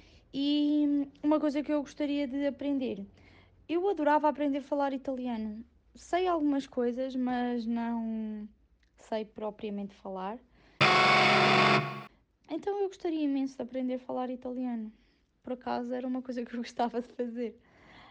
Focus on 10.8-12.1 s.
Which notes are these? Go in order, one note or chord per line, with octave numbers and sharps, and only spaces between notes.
C#2 F#4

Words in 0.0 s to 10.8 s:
E uma coisa que eu gostaria de aprender. Eu adorava aprender a falar italiano. Sei algumas coisas, mas não sei propriamente falar.